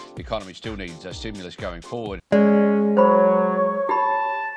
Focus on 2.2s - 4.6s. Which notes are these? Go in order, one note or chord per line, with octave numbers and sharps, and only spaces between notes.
G#3 C#4 D5
F#3 C5 C#5 B5
G4 A5 B5